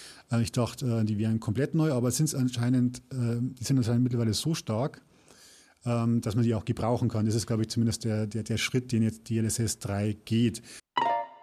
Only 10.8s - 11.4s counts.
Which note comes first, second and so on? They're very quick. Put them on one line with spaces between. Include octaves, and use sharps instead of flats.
B5 A#5 F5 D5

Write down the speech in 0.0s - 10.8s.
Äh, ich dachte, äh, die wären komplett neu, aber sind anscheinend, die sind anscheinend mittlerweile so stark, ähm, dass man die auch gebrauchen kann. Das ist, glaube ich, zumindest der, der, der Schritt, den jetzt DLSS 3 geht.